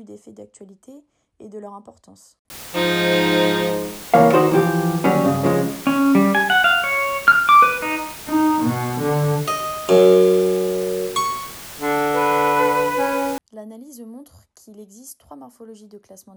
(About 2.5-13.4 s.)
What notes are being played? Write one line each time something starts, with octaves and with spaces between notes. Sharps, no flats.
G#2 F3 D#4
C2 E3 A#3 C#5 F5
D#3 D#4 F#4 C5 D5
E3 F3 G4
D#2 D3 F#3 G3 C#4
G2 C#3
C#3 F3 G#3
C#4
G3
G#5
F#5
F5
C#5
F6
D6
B4
D#4
D#4
B2
D3
D#5
F#2
C#6
D3
B4
C#4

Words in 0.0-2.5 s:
des faits d'actualité et de leur importance.